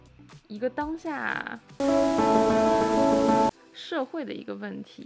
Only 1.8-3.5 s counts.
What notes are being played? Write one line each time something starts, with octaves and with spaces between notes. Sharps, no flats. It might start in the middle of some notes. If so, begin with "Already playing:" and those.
Already playing: C#4
E4
C#4
A3
A3
A3
E4
A3
C#4
A3
A3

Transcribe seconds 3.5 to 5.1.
社会的一个问题。